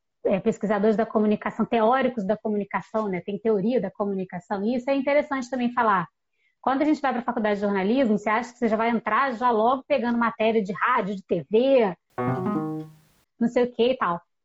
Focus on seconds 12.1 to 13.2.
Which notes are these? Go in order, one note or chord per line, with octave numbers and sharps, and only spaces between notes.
B2
C3
F#3
G#3
D#3